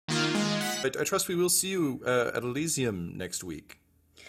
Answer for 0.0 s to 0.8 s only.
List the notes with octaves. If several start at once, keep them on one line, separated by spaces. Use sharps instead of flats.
D#3 A#3 F4
G#3
F#5 B6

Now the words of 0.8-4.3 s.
I, I trust we will see you uh, at Elysium next week.